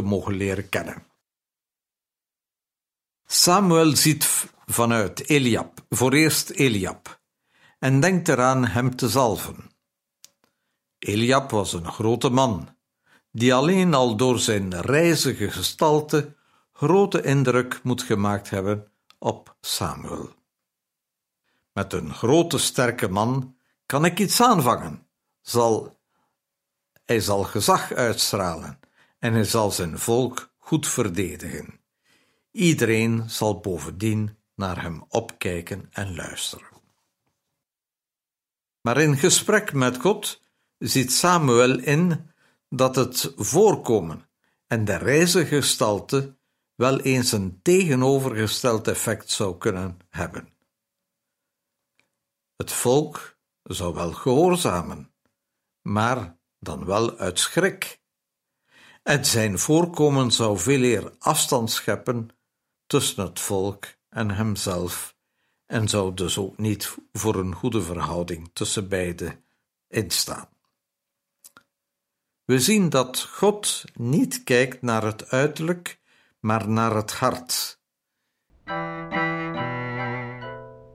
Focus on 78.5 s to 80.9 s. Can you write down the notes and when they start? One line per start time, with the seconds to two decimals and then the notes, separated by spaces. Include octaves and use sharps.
78.68 E3 D5 G5 B5 E6 G6
79.11 E3 D5 G5 B5 E6 G6
79.54 B2 D5 G5 B5 E6 G6
79.97 D5 G5 B5 E6 G6
80.41 A4 C5 E5 B5 F#6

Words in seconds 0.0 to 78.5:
mogen leren kennen. Samuel ziet vanuit Eliab, voor eerst Eliab, en denkt eraan hem te zalven. Eliab was een grote man, die alleen al door zijn reizige gestalte grote indruk moet gemaakt hebben op Samuel. Met een grote sterke man kan ik iets aanvangen, zal, hij zal gezag uitstralen en hij zal zijn volk goed verdedigen. Iedereen zal bovendien naar hem opkijken en luisteren. Maar in gesprek met God ziet Samuel in dat het voorkomen en de reizengestalte wel eens een tegenovergesteld effect zou kunnen hebben. Het volk zou wel gehoorzamen, maar dan wel uit schrik. En zijn voorkomen zou veel eer afstand scheppen tussen het volk en hemzelf, en zou dus ook niet voor een goede verhouding tussen beiden instaan. We zien dat God niet kijkt naar het uiterlijk, maar naar het hart.